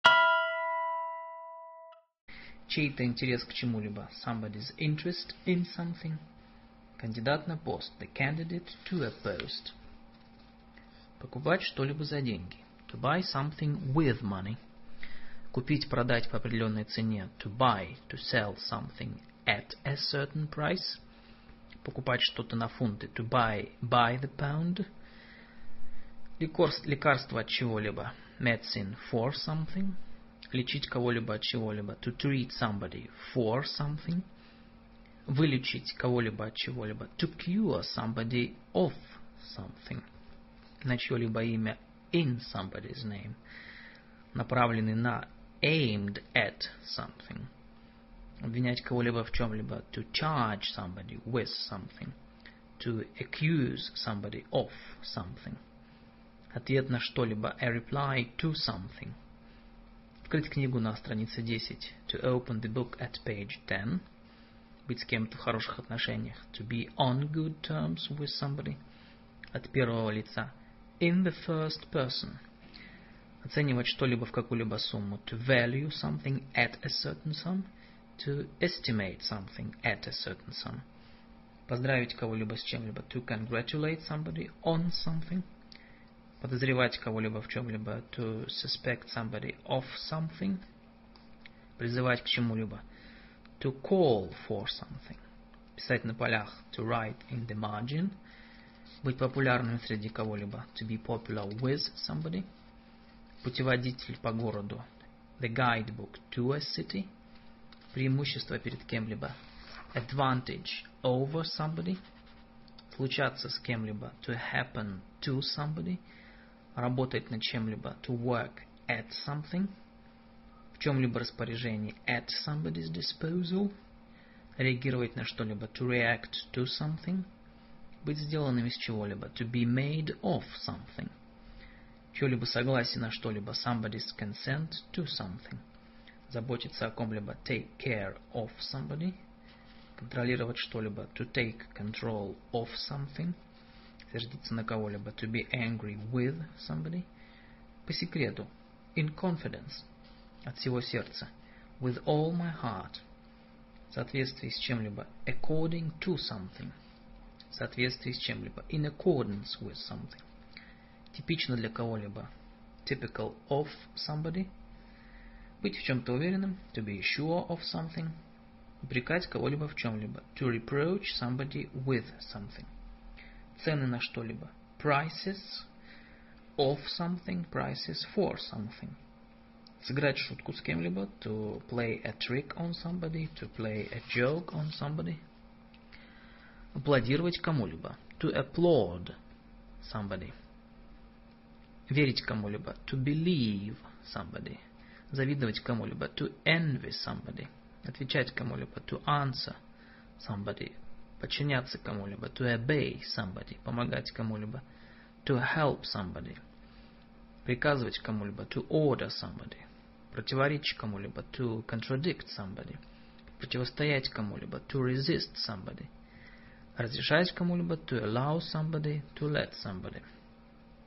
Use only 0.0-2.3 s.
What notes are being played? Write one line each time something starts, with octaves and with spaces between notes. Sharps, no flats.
E5 B5 F6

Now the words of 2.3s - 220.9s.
чей-то интерес к чему-либо, somebody's interest in something, кандидат на пост, the candidate to a post, покупать что-либо за деньги, to buy something with money, купить, продать по определенной цене, to buy, to sell something at a certain price, покупать что-то на фунты, to buy by the pound, лекарство от чего-либо, medicine for something, лечить кого-либо от чего-либо, to treat somebody for something, вылечить кого-либо от чего-либо, to cure somebody of something, на чье-либо имя, in somebody's name, направленный на aimed at something, обвинять кого-либо в чем-либо, to charge somebody with something, to accuse somebody of something, ответ на что-либо, a reply to something, открыть книгу на странице 10, to open the book at page 10, быть с кем-то в хороших отношениях, to be on good terms with somebody, от первого лица, in the first person, оценивать что-либо в какую-либо сумму, to value something at a certain sum, to estimate something at a certain sum, поздравить кого-либо с чем-либо, to congratulate somebody on something, Подозревать кого-либо в чем-либо, to suspect somebody of something, призывать к чему-либо, to call for something, писать на полях, to write in the margin, быть популярным среди кого-либо, to be popular with somebody, путеводитель по городу, the guidebook to a city, преимущество перед кем-либо, advantage over somebody, случаться с кем-либо, to happen to somebody, работать над чем-либо, to work at something, в чем-либо распоряжении, at somebody's disposal, реагировать на что-либо, to react to something, быть сделанным из чего-либо, to be made of something, чье-либо согласие на что-либо, somebody's consent to something, заботиться о ком-либо, take care of somebody, контролировать что-либо, to take control of something, сердиться на кого-либо, to be angry with somebody, по секрету, in confidence, от всего сердца, with all my heart, в соответствии с чем-либо, according to something, в соответствии с чем-либо, in accordance with something, типично для кого-либо, typical of somebody, быть в чем-то уверенным, to be sure of something, упрекать кого-либо в чем-либо, to reproach somebody with something, цены на что-либо, prices of something, prices for something, сыграть шутку с кем-либо, to play a trick on somebody, to play a joke on somebody, аплодировать кому-либо, to applaud somebody, верить кому-либо, to believe somebody, завидовать кому-либо, to envy somebody, отвечать кому-либо, to answer somebody, Подчиняться кому-либо, to obey somebody, помогать кому-либо, to help somebody, приказывать кому-либо, to order somebody, противоречить кому-либо, to contradict somebody, противостоять кому-либо, to resist somebody, разрешать кому-либо, to allow somebody, to let somebody,